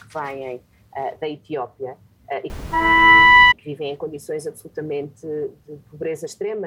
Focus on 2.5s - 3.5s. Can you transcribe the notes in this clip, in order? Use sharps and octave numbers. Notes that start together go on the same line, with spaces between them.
A3 E4 B5